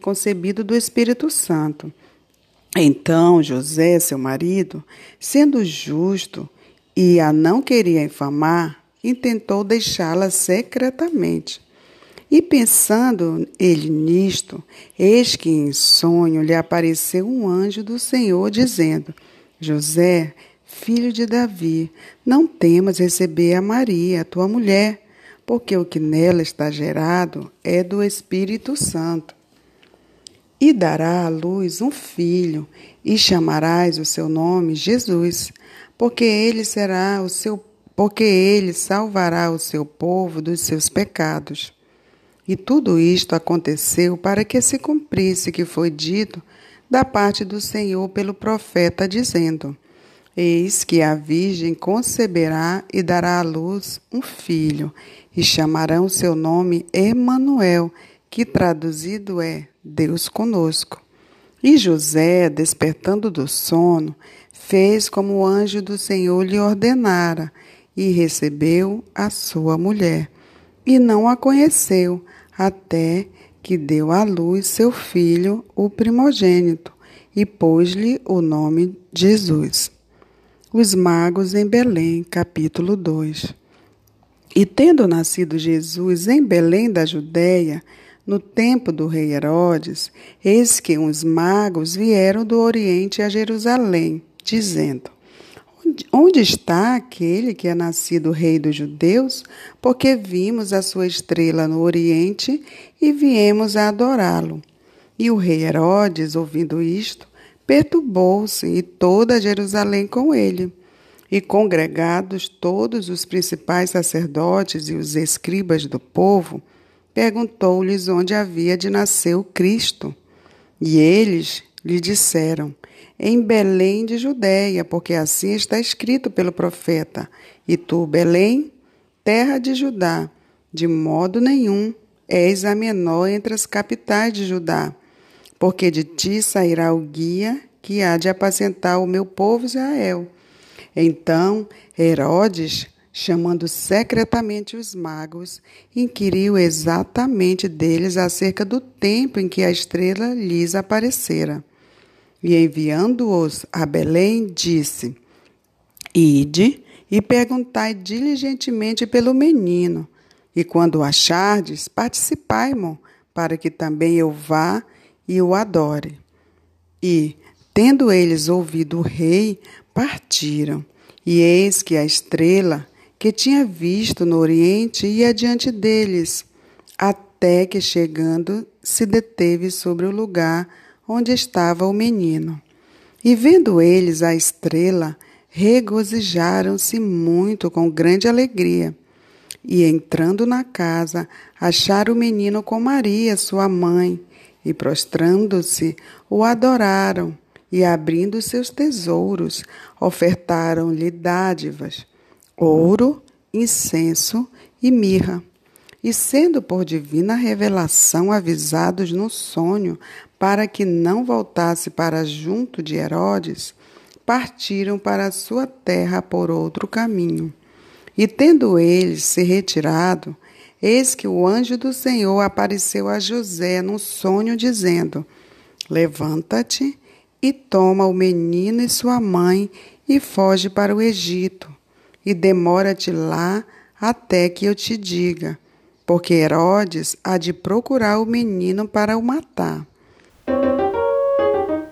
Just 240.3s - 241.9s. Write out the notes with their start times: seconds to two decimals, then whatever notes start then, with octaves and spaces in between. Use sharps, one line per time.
240.48 C4 C#5
240.63 C4
240.79 G4
240.94 A#4 C#5
241.39 G#4
241.54 G4
241.69 D#4